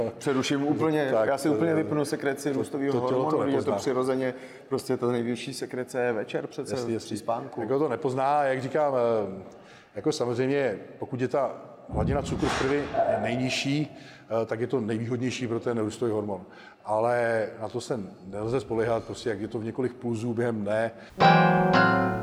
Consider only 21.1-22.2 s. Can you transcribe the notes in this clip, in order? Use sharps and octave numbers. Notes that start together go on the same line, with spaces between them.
E3 F#3 G#3 A#3 C5 G5
A2 C4 F4 F6 F#6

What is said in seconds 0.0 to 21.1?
přeruším úplně, tak, já si úplně vypnu sekreci růstového hormonu, to je to přirozeně, prostě to největší sekrece je večer přece jasný, jasný. spánku. Jako to nepozná, jak říkám, eh, jako samozřejmě, pokud je ta hladina cukru v krvi nejnižší, eh, tak je to nejvýhodnější pro ten růstový hormon. Ale na to se nelze spolehat, prostě jak je to v několik pulzů během dne.